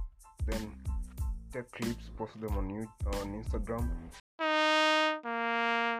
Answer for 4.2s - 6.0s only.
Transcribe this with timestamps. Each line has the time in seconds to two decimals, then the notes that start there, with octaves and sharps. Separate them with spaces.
4.40 D#4
5.26 A#3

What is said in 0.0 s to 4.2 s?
then take clips, post them on you on Instagram,